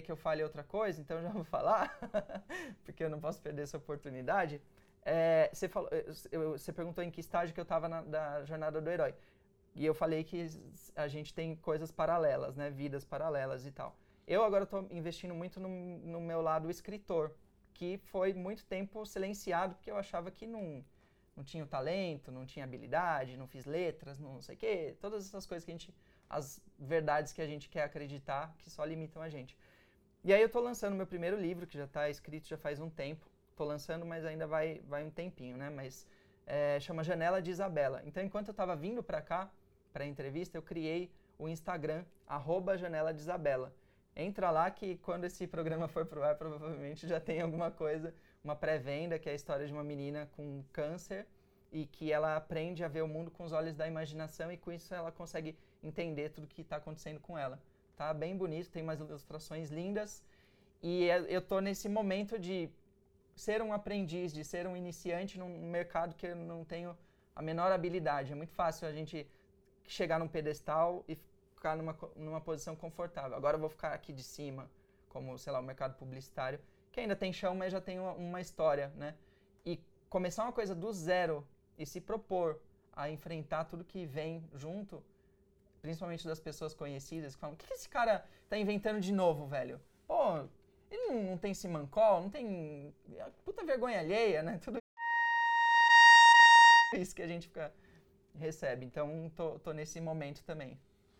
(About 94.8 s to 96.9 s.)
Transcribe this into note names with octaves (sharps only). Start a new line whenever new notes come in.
A#5
A#5
A#5